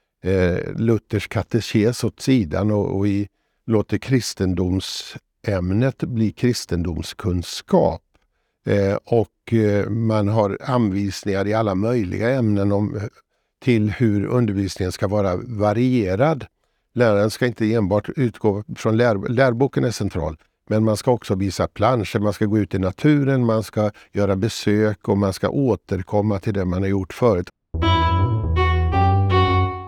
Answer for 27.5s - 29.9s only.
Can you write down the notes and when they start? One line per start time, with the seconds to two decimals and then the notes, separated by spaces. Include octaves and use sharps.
27.74 E2
27.82 F#2 E4
27.94 E2
28.07 F#2
28.19 G2
28.25 B2
28.31 A2
28.44 E2
28.56 F#4
28.92 F#2 G4
29.11 G2
29.29 F#2 F#4
29.48 F#2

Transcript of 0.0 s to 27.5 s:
eh, Luthers katekes åt sidan och, och i, låter kristendomsämnet bli kristendomskunskap. Eh, och eh, man har anvisningar i alla möjliga ämnen om, eh, till hur undervisningen ska vara varierad. Läraren ska inte enbart utgå från lär, läroboken är central, men man ska också visa planscher, man ska gå ut i naturen, man ska göra besök och man ska återkomma till det man har gjort förut.